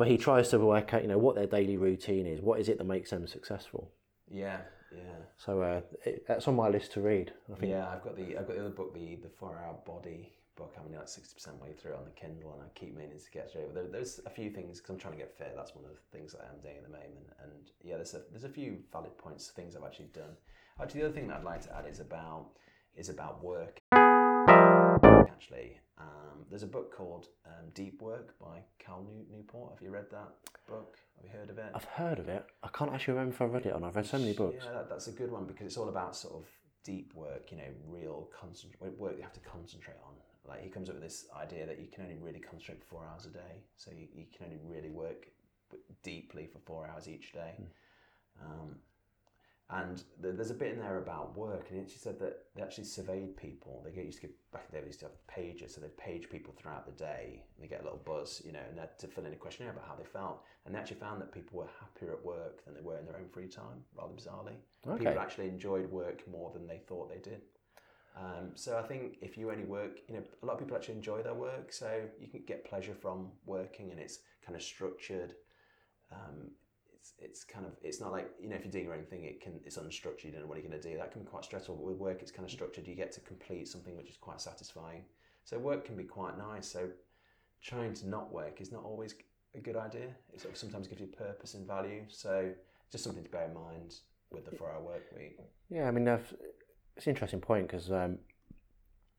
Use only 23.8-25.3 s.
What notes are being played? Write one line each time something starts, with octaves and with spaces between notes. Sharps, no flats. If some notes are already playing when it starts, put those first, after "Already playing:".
B3 G#4
F3 G3 A#4 D#5 E5
A1 G#2 D5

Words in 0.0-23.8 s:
Where he tries to work out, you know, what their daily routine is. What is it that makes them successful? Yeah, yeah. So uh, it, that's on my list to read. I think. Yeah, I've got the I've got the other book, the the Four Hour Body book. I'm only like sixty percent way through on the Kindle, and I keep meaning to get through. it. There, there's a few things because I'm trying to get fit. That's one of the things that I'm doing at the moment. And yeah, there's a there's a few valid points, things I've actually done. Actually, the other thing that I'd like to add is about is about work.